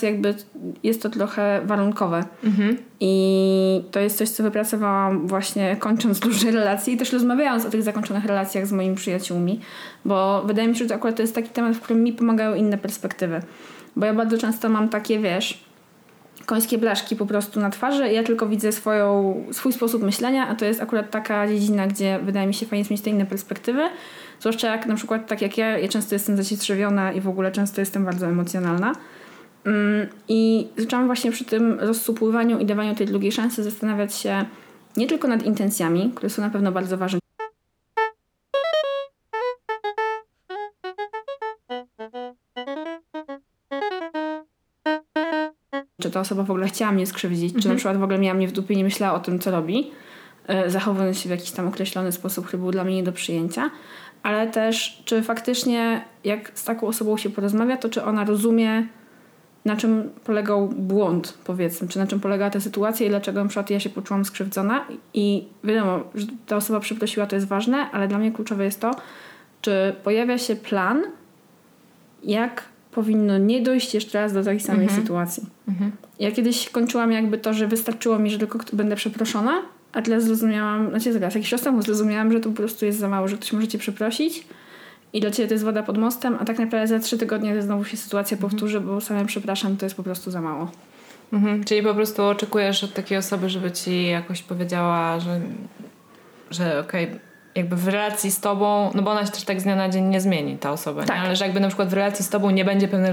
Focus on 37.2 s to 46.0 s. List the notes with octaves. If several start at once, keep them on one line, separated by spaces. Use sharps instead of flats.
A4
A4
C#5
E5
D#5
C#5
A4
B4
A4
G#4
A4
F#4
G#4
F#4
G#4
A4
C#5
A4
B3
A3
B3
B3
C#4
D#4
E4
D#4
C#4
C#4
G#4
F#4
E4
D#4
D#4
D#4
E4
D#4
C#4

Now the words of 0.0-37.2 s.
jakby jest to trochę warunkowe. Mhm. I to jest coś, co wypracowałam właśnie kończąc duże relacje i też rozmawiając o tych zakończonych relacjach z moimi przyjaciółmi, bo wydaje mi się, że to akurat to jest taki temat, w którym mi pomagają inne perspektywy. Bo ja bardzo często mam takie, wiesz, końskie blaszki po prostu na twarzy ja tylko widzę swoją, swój sposób myślenia, a to jest akurat taka dziedzina, gdzie wydaje mi się fajnie mieć te inne perspektywy. Zwłaszcza jak na przykład tak jak ja, ja często jestem zacietrzewiona i w ogóle często jestem bardzo emocjonalna. Mm, I zaczęłam właśnie przy tym rozsupływaniu i dawaniu tej drugiej szansy zastanawiać się nie tylko nad intencjami, które są na pewno bardzo ważne,